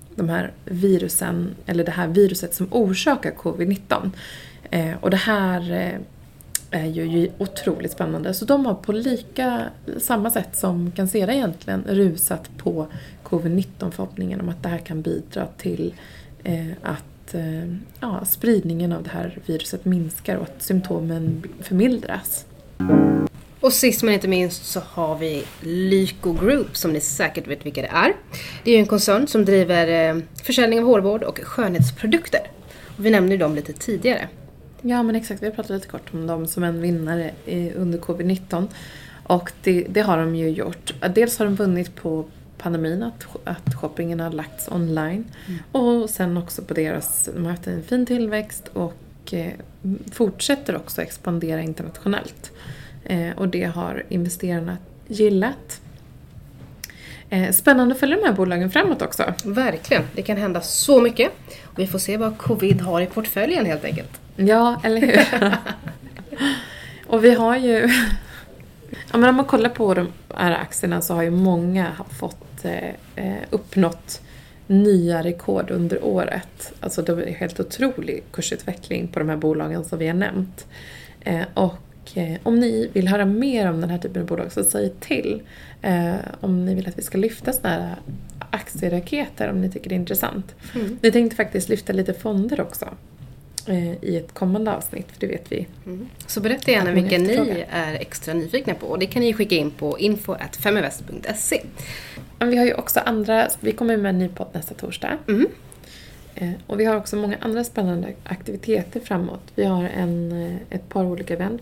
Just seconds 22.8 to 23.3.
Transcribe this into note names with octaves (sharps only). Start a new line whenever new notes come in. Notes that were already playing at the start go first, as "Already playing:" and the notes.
Already playing: F#2
D#3 G#3 C#4